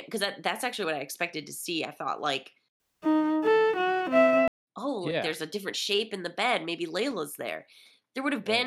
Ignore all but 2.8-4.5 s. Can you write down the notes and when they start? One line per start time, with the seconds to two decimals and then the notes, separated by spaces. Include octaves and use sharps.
3.04 D#4
3.44 A4
3.77 F#4
4.11 C4 E5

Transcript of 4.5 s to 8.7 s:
oh, Yeah. there's a different shape in the bed. Maybe Layla's there. There would have Right.